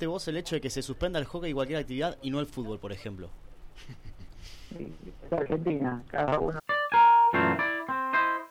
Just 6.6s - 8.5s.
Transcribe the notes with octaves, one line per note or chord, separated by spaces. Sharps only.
D5
A#4 G#5
F#2 A#2 E3 A3 C4 F4
E4 D5
C4
E4 C5 D#5